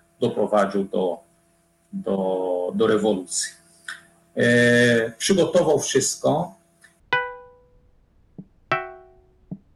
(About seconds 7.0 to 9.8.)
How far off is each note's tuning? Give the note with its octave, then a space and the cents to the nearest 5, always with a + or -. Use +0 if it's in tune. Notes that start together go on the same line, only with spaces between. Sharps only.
B4 +0 G5 +25
F#4 +0 E5 +0 G5 +0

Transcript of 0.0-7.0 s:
doprowadził do, do, do rewolucji. E, przygotował wszystko.